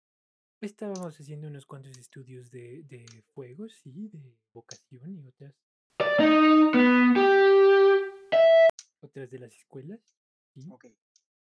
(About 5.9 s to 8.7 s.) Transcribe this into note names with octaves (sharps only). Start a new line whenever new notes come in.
D5
D#4
B3
G4
E5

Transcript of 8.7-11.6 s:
otras de las escuelas. Sí. Ok.